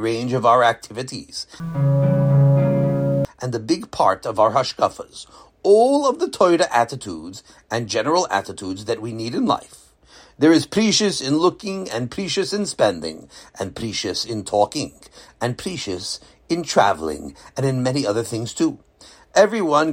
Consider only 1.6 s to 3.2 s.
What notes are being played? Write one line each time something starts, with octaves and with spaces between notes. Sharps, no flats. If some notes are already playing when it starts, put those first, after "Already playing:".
Already playing: E3
C#3
E3 G3
C#3
G3 A#3 F4 G#4
C#3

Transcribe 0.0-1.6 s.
range of our activities